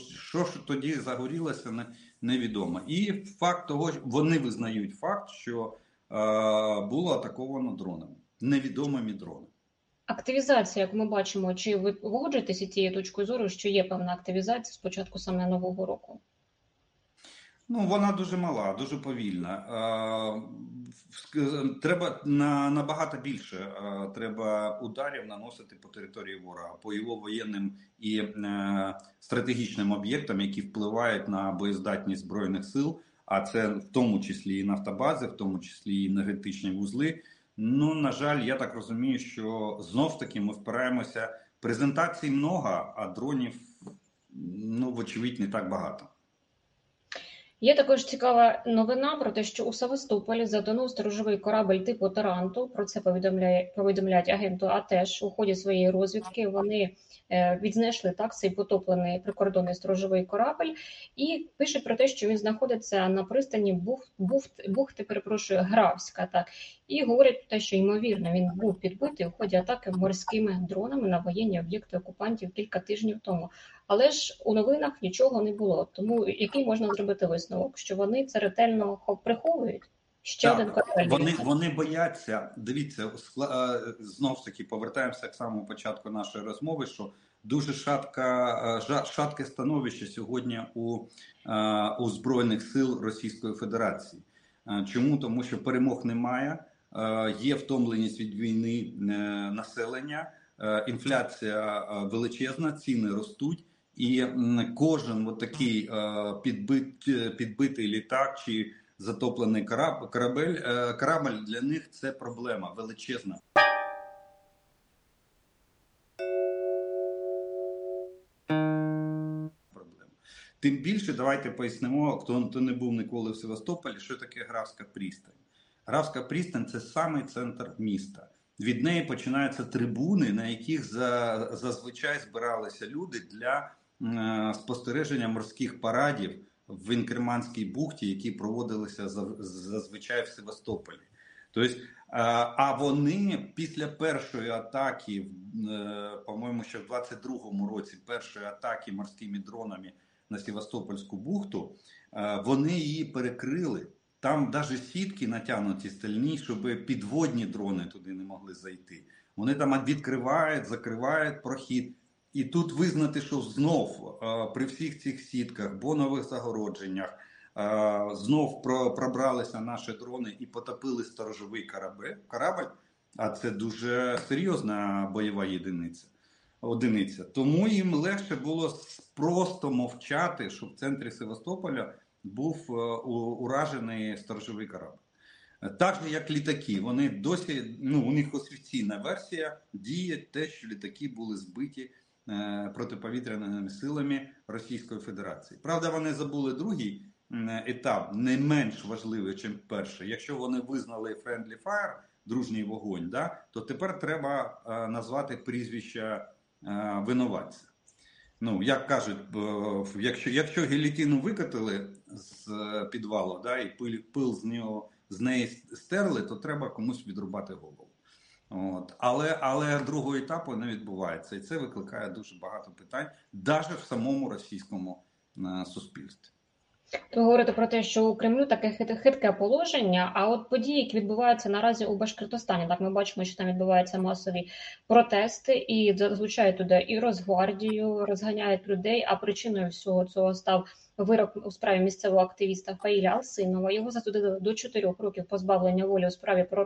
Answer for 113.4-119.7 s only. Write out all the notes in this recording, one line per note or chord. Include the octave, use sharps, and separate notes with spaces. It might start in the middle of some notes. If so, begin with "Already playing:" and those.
D5 D#5 G5 G#5 A#5
F#4 C#5 E5
D#3